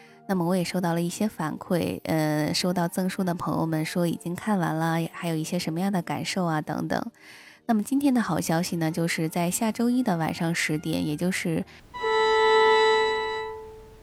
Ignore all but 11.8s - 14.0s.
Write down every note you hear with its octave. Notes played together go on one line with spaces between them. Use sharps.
A4 B5